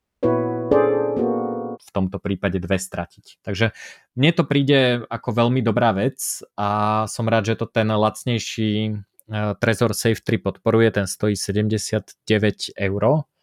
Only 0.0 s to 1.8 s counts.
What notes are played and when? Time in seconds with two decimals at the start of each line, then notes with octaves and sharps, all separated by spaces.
0.23 A#2 B3 E4 F#4 B4 C#5
0.71 C#4 D4 G#4 A4 C5 D5
1.17 A#3 B3 F#4